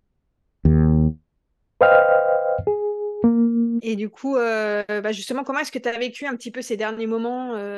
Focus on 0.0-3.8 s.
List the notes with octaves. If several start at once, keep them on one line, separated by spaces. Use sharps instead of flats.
D#2
B4 C5 D#5 F5 G5 F6
G#4
A#3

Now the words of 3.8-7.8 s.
Et du coup, bah, justement, comment est-ce que tu as vécu un petit peu ces derniers moments